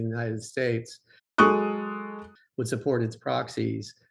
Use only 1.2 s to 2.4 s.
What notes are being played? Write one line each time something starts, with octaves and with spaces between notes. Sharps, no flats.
F#3 G#3 A4 C#6 D#6 F#6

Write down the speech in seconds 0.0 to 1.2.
and the United States